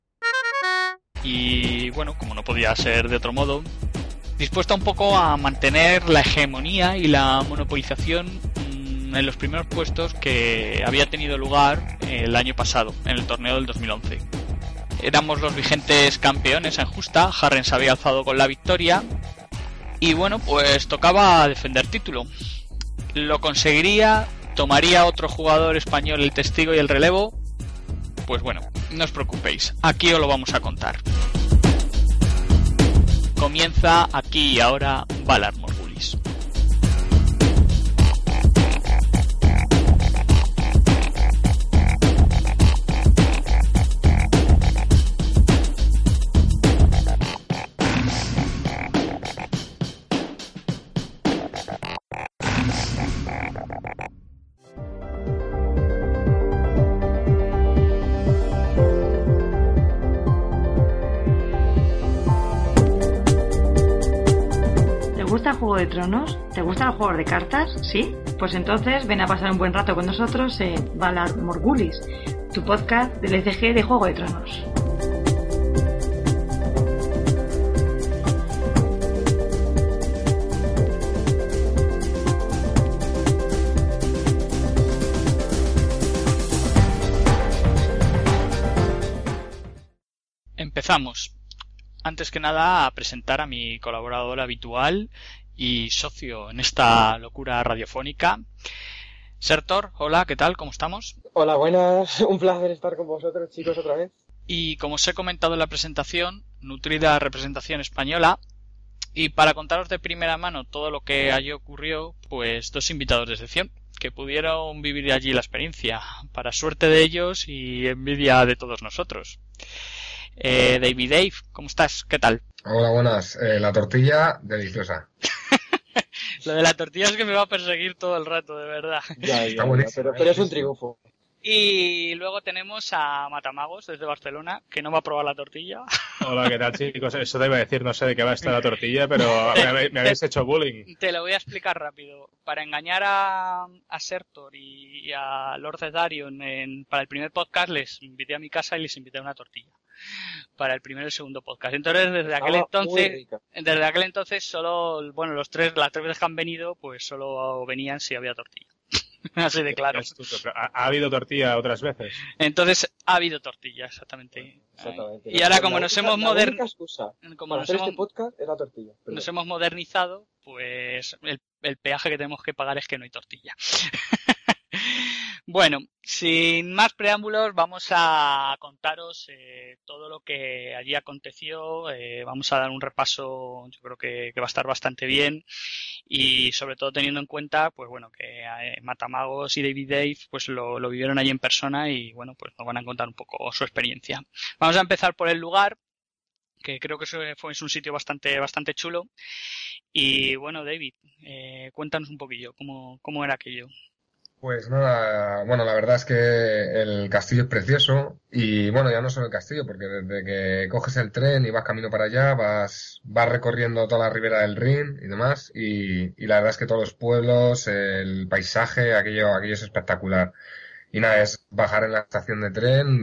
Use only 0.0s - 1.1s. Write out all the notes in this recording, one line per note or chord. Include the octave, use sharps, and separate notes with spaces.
A#4
C5
A#4
C#5
F#4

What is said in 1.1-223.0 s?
y, bueno, como no podía ser de otro modo, dispuesta un poco a mantener la hegemonía y la monopolización mm, en los primeros puestos que había tenido lugar el año pasado, en el torneo del 2011. Éramos los vigentes campeones en justa, Harren se había alzado con la victoria y bueno, pues tocaba defender título. Lo conseguiría, tomaría otro jugador español el testigo y el relevo, pues bueno, no os preocupéis, aquí os lo vamos a contar. Comienza aquí y ahora Valar Morgulis. Juego de Tronos? ¿Te gustan los juegos de cartas? ¿Sí? Pues entonces ven a pasar un buen rato con nosotros en Valar Morgulis, tu podcast del ECG de Juego de Tronos. Empezamos. Antes que nada, a presentar a mi colaborador habitual y socio en esta locura radiofónica. Sertor, hola, ¿qué tal? ¿Cómo estamos? Hola, buenas. Un placer estar con vosotros, chicos, otra vez. Y como os he comentado en la presentación, nutrida representación española. Y para contaros de primera mano todo lo que allí ocurrió, pues dos invitados de excepción que pudieron vivir allí la experiencia, para suerte de ellos y envidia de todos nosotros. Eh, David Dave, ¿cómo estás? ¿Qué tal? Hola, buenas. Eh, la tortilla, deliciosa. Lo de la tortilla es que me va a perseguir todo el rato, de verdad. Ya, ya, ya, pero, pero es un triunfo. Y luego tenemos a Matamagos desde Barcelona, que no va a probar la tortilla. Hola, ¿qué tal chicos? Eso te iba a decir, no sé de qué va a estar la tortilla, pero me, me habéis hecho bullying. Te lo voy a explicar rápido. Para engañar a, a Sertor y, a Lord Cedarion en, para el primer podcast les invité a mi casa y les invité a una tortilla para el primero y el segundo podcast. Entonces, desde aquel entonces, desde aquel entonces solo, bueno, los tres, las tres veces que han venido, pues solo venían si había tortilla. Así de claro. ¿Ha, ¿Ha, habido tortilla otras veces? Entonces, ha habido tortilla, exactamente. exactamente. Y ahora, como nos hemos modernizado. Como nos hemos, este podcast es la tortilla. Perdón. Nos hemos modernizado, pues el, el peaje que tenemos que pagar es que no hay tortilla. Bueno, sin más preámbulos, vamos a contaros eh, todo lo que allí aconteció. Eh, vamos a dar un repaso, yo creo que, va a estar bastante bien y sobre todo teniendo en cuenta, pues bueno, que eh, Matamagos y David Dave, pues lo, vivieron allí en persona y bueno, pues nos van a contar un poco su experiencia. Vamos a empezar por el lugar que creo que fue un sitio bastante bastante chulo y bueno David eh, cuéntanos un poquillo cómo, cómo era aquello pues nada, bueno, la verdad es que el castillo es precioso y bueno, ya no solo el castillo, porque desde que coges el tren y vas camino para allá, vas, vas recorriendo toda la ribera del Rin y demás y, y la verdad es que todos los pueblos, el paisaje, aquello, aquello es espectacular. Y nada, es bajar en la estación de tren,